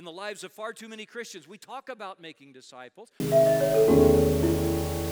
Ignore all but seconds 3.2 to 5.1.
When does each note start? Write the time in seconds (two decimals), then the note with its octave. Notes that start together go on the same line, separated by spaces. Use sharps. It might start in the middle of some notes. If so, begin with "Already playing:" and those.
Already playing: C3 D#3 G#3 D#4
3.32 E5
3.46 D#5
3.61 C#5
3.74 A4
3.87 E2 D#3 A3 C#4 F#4 G#4
4.43 E4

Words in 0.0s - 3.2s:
the lives of far too many Christians, we talk about making disciples,